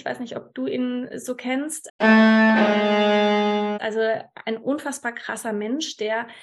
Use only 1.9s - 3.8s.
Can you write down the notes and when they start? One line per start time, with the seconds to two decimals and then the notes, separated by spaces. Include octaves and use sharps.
2.01 A3
2.56 G#3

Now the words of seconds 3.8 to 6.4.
Also ein unfassbar krasser Mensch, der